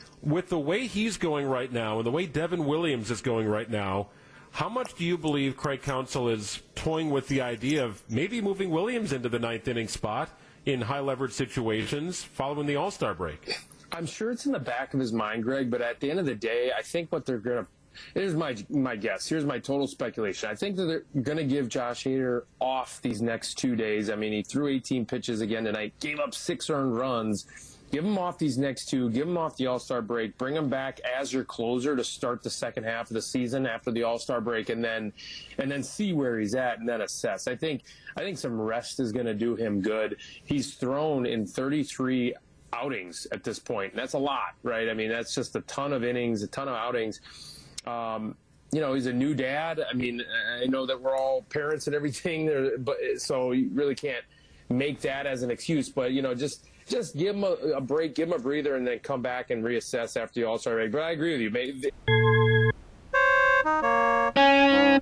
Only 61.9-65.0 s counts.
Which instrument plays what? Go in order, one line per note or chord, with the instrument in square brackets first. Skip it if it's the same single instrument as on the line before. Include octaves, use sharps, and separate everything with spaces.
[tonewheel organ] A#2 A4 C6 G#6
[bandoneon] C5 C#5
D#4
A#3 C#5
[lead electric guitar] C#4 [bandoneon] G#5
[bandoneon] G#2